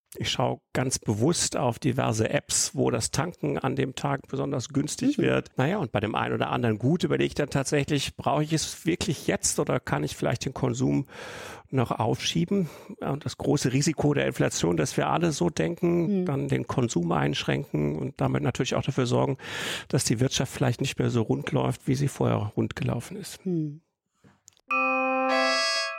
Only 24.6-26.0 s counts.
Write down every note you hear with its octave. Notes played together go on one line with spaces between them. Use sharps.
C4 D6 E6 D#7
C#5 E5